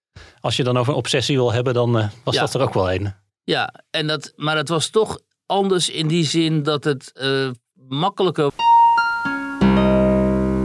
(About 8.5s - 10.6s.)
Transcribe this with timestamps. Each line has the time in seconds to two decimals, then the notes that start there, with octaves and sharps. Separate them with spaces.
8.59 A#5
8.97 F6
9.25 C#4
9.61 C2
9.76 D#5